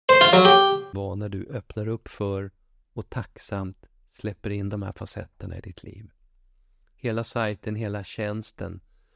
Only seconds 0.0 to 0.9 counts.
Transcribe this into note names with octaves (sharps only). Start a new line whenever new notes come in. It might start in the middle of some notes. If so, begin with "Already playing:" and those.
C5
F4
F#3
G4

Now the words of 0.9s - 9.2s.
vara när du öppnar upp för och tacksamt släpper in de här facetterna i ditt liv. Hela sajten, hela tjänsten